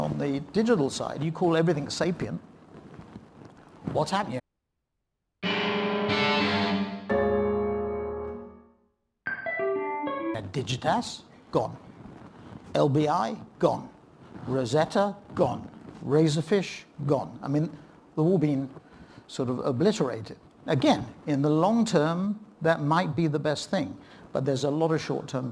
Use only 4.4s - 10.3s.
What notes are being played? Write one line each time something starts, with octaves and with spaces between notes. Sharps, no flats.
G3 G#3 D4
D3 A4
G2
D#1 G#1 G#3 C#5 A6
G6
E5
G4
D4
C#5
E4